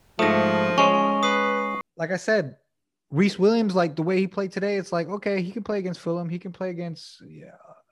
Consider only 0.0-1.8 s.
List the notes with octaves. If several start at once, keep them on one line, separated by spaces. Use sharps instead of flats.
G#2 F3 A3 D#6 A#6
G#3 C#4 C#6
B4 D#6 C7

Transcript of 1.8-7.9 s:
like I said, Rhys Williams, like the way he played today, it's like okay, he can play against Fulham, he can play against yeah,